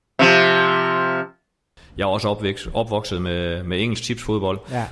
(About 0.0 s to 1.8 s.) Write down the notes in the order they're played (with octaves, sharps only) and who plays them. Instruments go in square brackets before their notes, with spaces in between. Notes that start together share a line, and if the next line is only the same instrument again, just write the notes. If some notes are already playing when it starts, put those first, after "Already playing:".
[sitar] C3 F3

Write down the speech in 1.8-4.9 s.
jeg er også opvækst, opvokset med, med engelsk tipsfodbold, ja.